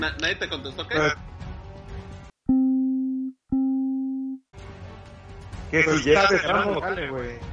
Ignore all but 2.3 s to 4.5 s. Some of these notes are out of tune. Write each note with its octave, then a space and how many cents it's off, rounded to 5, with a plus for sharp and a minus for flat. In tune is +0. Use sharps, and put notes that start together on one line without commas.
C4 +0
C4 +25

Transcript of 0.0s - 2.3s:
Na- nadie te contestó, ¿qué? Pues,